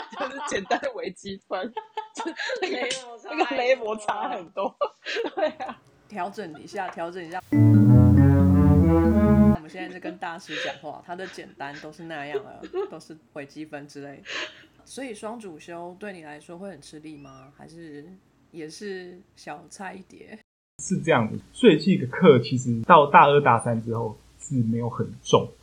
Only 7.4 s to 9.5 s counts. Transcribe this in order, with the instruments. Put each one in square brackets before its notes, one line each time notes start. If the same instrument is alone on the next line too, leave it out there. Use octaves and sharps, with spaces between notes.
[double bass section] A2 [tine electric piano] D4
[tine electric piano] G#3
[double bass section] B2
[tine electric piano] F#2
[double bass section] C#3 [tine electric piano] C#4
[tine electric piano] F#3
[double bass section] D3
[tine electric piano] E2
[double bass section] E3 [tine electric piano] E4
[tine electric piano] A3
[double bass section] G#3
[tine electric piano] C#3